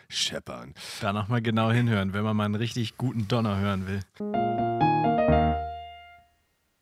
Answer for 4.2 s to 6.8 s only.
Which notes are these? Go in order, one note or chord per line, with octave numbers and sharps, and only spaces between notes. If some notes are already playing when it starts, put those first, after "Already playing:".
Already playing: G#3
A#2 F5
A#2 F5
D#3 G#5
A#3 F5
D#5
D#2 F5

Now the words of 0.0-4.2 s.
scheppern. Da nochmal genau hinhören, wenn man mal einen richtig guten Donner hören will.